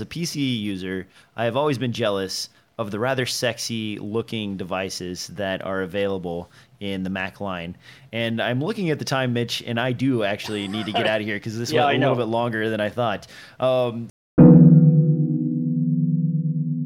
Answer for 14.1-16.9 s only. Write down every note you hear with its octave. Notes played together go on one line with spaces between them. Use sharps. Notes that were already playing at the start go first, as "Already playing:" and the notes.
D3 D#3 F3 B3